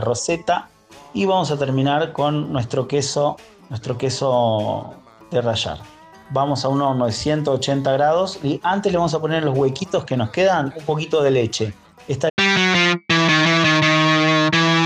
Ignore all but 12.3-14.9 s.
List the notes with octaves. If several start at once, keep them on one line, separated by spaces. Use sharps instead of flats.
G3
F#3
F3
E3
D#3
E3
D#3
D#3
E3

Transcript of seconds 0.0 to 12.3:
roseta. Y vamos a terminar con nuestro queso, nuestro queso de vamos a un horno de 180 grados y antes le vamos a poner los huequitos que nos quedan un poquito de leche. Esta